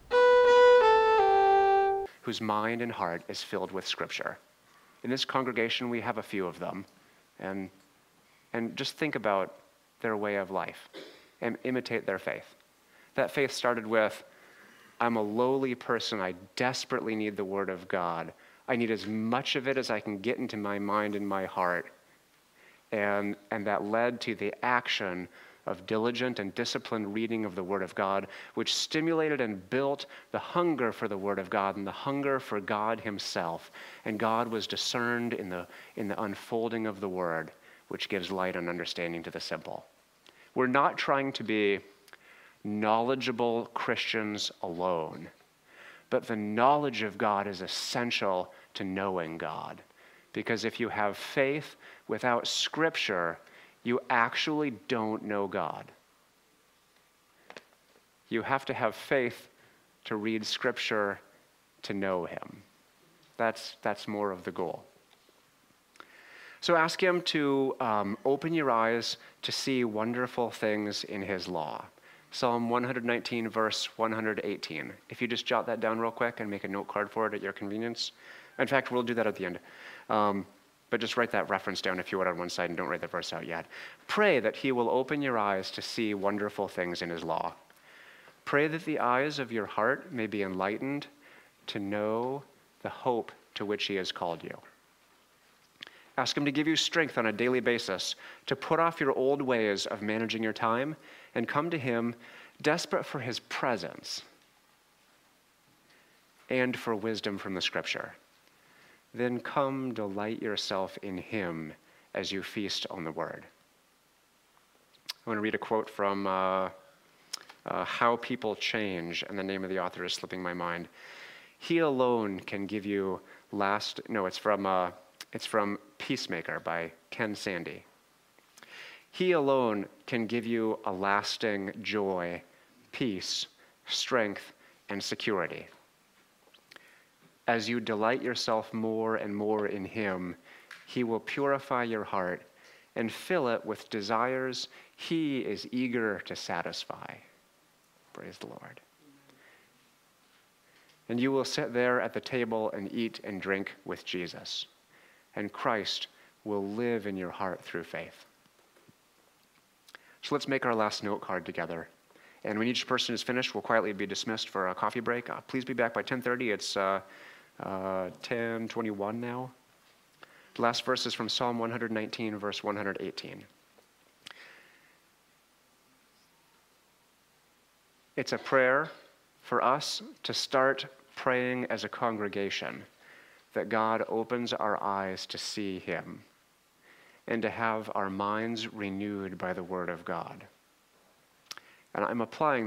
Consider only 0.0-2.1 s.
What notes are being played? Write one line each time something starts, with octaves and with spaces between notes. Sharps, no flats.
B4
B4
A4
G4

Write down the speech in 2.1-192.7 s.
whose mind and heart is filled with Scripture. In this congregation, we have a few of them. And, and just think about their way of life and imitate their faith. That faith started with I'm a lowly person. I desperately need the Word of God. I need as much of it as I can get into my mind and my heart. And, and that led to the action of diligent and disciplined reading of the Word of God, which stimulated and built the hunger for the Word of God and the hunger for God Himself. And God was discerned in the, in the unfolding of the Word, which gives light and understanding to the simple. We're not trying to be knowledgeable Christians alone, but the knowledge of God is essential to knowing God. Because if you have faith without Scripture, you actually don't know God. You have to have faith to read Scripture to know Him. That's, that's more of the goal. So ask Him to um, open your eyes to see wonderful things in His law. Psalm 119, verse 118. If you just jot that down real quick and make a note card for it at your convenience. In fact, we'll do that at the end. Um, but just write that reference down if you would on one side and don't write the verse out yet. Pray that He will open your eyes to see wonderful things in His law. Pray that the eyes of your heart may be enlightened to know the hope to which He has called you. Ask Him to give you strength on a daily basis to put off your old ways of managing your time and come to Him desperate for His presence and for wisdom from the Scripture. Then come delight yourself in Him as you feast on the Word. I want to read a quote from uh, uh, How People Change, and the name of the author is slipping my mind. He alone can give you last, no, it's from, uh, it's from Peacemaker by Ken Sande. He alone can give you a lasting joy, peace, strength, and security. As you delight yourself more and more in Him, He will purify your heart and fill it with desires He is eager to satisfy. Praise the Lord. And you will sit there at the table and eat and drink with Jesus. And Christ will live in your heart through faith. So let's make our last note card together. And when each person is finished, we'll quietly be dismissed for a coffee break. Uh, please be back by 10:30. It's uh, uh, 10:21 now. The last verse is from Psalm 119, verse 118. It's a prayer for us to start praying as a congregation that God opens our eyes to see Him and to have our minds renewed by the Word of God. And I'm applying